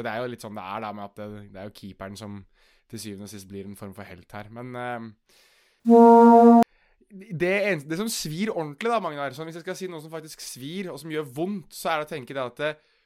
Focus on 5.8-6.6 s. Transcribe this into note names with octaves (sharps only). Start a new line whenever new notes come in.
A#3